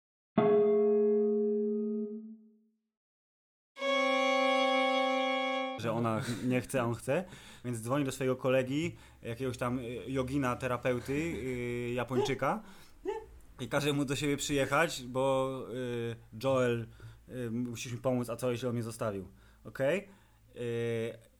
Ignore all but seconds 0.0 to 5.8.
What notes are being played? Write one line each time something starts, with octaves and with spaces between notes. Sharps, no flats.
A3 G#4 F5
C4 C#5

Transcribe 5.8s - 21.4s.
że ona nie chce, a on chce. Więc dzwoni do swojego kolegi, jakiegoś tam y, jogina, terapeuty, yy, Japończyka i każe mu do siebie przyjechać, bo y, Joel, y, musisz mi pomóc, a co jeśli on mnie zostawił? Okej? Y,